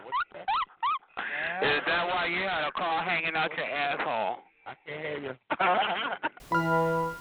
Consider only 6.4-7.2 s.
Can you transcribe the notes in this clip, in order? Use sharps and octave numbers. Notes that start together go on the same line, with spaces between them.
E3 B5 F6